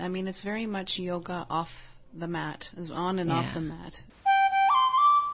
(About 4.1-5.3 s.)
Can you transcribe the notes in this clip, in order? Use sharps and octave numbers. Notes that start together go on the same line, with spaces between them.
G5
G5
D6
C6
C6
D6